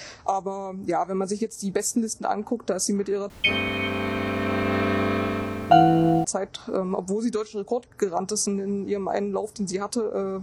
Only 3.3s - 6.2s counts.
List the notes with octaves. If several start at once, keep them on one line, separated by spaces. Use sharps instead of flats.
G2 A3 C4 C#7 D#7 G7
E3 F5 F#5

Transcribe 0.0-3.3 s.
Aber ja, wenn man sich jetzt die besten Listen anguckt, da ist sie mit ihrer